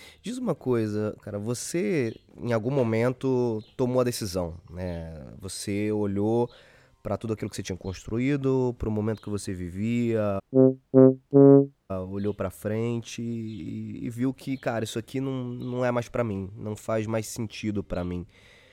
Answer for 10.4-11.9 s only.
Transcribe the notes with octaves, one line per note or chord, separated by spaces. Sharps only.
C3
C3
C#3